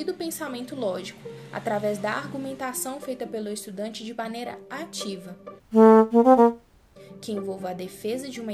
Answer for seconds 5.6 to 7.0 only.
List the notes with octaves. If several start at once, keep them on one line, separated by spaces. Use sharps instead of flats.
A3
A#3
C4
A#3